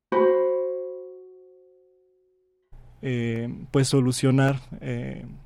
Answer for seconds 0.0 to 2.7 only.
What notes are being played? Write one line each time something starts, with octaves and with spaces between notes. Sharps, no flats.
F#4 C5 B5